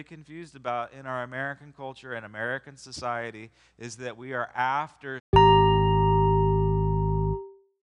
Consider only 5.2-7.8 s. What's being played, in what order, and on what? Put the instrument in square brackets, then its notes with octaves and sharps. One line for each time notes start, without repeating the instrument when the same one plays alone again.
[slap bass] G#1 [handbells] G4 A#5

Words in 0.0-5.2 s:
confused about in our American culture and American society is that we are after